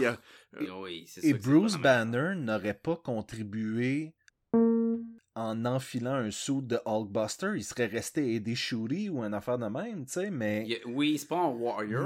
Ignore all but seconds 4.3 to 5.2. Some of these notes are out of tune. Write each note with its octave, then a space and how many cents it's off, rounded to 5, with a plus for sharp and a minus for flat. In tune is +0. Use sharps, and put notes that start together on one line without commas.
A#3 -30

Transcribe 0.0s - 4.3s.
il y a- Et oui, c'est Et sûr que c'est Bruce Banner n'aurait pas contribué